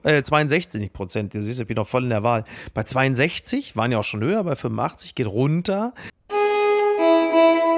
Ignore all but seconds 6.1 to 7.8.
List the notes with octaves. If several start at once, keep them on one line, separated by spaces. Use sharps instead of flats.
G#4
E4
E4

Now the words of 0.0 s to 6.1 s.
Äh, 62 Prozent, das ist ja noch voll in der Wahl. Bei 62, waren ja auch schon höher, bei 85 geht runter.